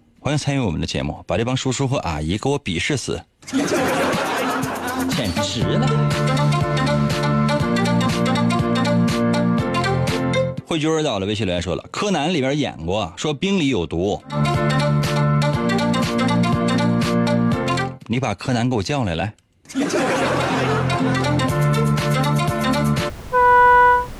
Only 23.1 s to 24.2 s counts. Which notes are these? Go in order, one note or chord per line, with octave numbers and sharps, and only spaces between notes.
B4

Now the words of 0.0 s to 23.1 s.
欢迎参与我们的节目，把这帮叔叔和阿姨给我鄙视死！简直了！慧君儿到了，微信留言说了，柯南里边演过，说冰里有毒。你把柯南给我叫来，来。